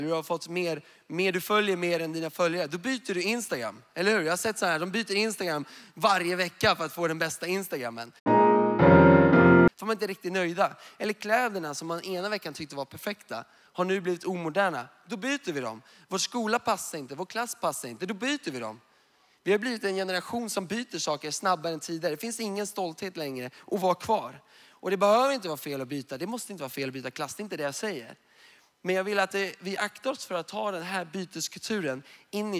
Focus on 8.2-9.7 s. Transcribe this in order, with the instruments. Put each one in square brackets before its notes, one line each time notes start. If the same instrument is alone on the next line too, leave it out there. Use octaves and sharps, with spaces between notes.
[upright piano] A#2 G#3 D#4
F2 D#3 G3 C#4 F4
F2 C3 F3 A#3 F4